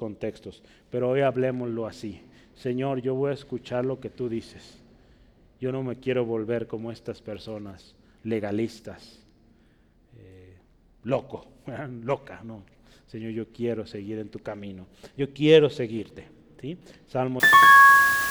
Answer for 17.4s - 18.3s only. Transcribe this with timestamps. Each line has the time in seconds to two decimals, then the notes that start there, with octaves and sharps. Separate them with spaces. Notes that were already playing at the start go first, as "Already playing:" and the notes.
17.43 A6
17.53 C#6
17.63 G#6